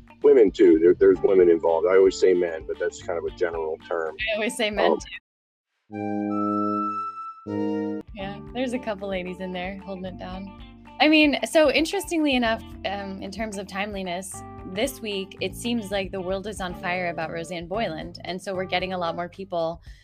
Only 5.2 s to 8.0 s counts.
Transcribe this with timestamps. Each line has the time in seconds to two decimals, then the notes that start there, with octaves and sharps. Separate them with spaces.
5.92 G#2 G5
6.29 E6
7.46 G#2 A#4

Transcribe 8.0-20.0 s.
Yeah, there's a couple ladies in there holding it down. I mean, so interestingly enough, um, in terms of timeliness, this week it seems like the world is on fire about Roseanne Boyland, and so we're getting a lot more people